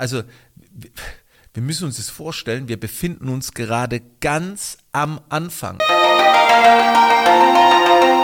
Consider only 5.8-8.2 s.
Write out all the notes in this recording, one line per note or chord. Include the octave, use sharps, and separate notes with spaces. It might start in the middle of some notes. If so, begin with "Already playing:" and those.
Already playing: D#5
F3
A#3
G4
A#4 F5
A#3
A#3 G5
G4
A#4
A#3
F3 A#5
C4
F4 A#5
F3
F3 A#5
C4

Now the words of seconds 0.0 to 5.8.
Also, wir müssen uns das vorstellen, wir befinden uns gerade ganz am Anfang.